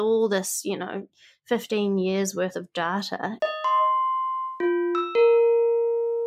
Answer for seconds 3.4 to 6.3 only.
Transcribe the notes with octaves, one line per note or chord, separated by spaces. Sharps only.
D#5
C6
F4
E6
A#4